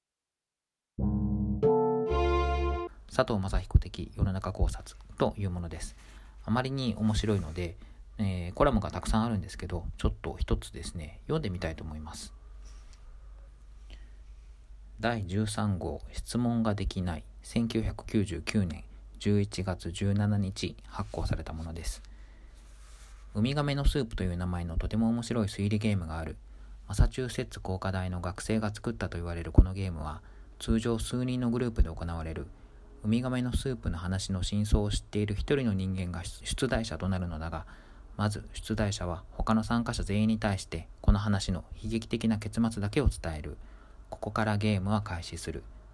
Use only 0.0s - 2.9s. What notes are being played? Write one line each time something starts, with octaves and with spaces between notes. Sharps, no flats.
C2 G#2
C#3 F3 B3 A4
C#2 F4